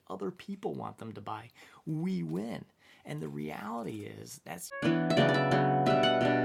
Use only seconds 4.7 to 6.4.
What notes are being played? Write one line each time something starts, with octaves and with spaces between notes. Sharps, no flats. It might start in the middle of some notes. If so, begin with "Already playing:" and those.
Already playing: C#5
E3 B3 D4
E5
C#3 F#3 B3 D4 D5
D5
E5
C#3 F#3 B3 D4
B2 G3 D4 E5
F#5
B2 G3 D4